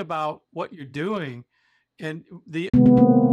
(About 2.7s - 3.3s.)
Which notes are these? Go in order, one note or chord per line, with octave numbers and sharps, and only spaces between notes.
C3 D#3 G#3 B3
B3
A#3 C4